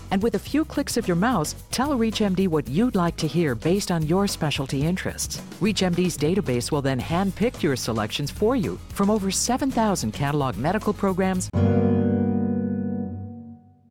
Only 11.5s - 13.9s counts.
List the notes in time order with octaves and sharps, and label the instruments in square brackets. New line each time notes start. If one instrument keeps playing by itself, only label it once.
[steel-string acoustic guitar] G2 D3 F#3 G#3 A#3 B3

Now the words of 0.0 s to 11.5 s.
and with a few clicks of your mouse, tell ReachMD what you'd like to hear based on your specialty interests. ReachMD's database will then handpick your selections for you from over 7,000 catalog medical programs,